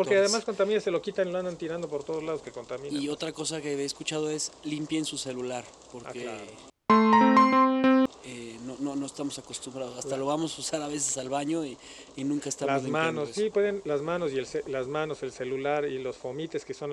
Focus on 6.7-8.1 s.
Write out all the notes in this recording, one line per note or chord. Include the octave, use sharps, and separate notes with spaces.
A3 C6
A#5
C4
C6
C4
C4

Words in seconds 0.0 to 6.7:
Porque además contamina, se lo quitan y lo andan tirando por todos lados que contamina. Y otra cosa que he escuchado es limpien su celular, porque Ah, claro.